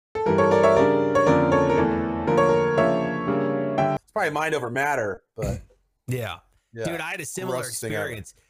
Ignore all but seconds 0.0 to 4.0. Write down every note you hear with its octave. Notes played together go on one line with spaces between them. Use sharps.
A4
G2 E3 G3 A#4
A4 C#5
A#4 D5
C#5 E5
C#3 G3 D4 A#4 D5
C#5
F2 D3 F3 A#3 C#4 A#4 D5
A4 C#5
A#4
E2 E3 A3 A4
D3 F3 A#3 A#4
C#5
A#4
C#3 F3 A#3 D4 C#5 E5
C#3 G3 A#3 D4
D3 G3 E5 G5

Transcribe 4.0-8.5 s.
it's probably mind over matter, but yeah. yeah. Dude, I had a similar Grossest thing ever. experience.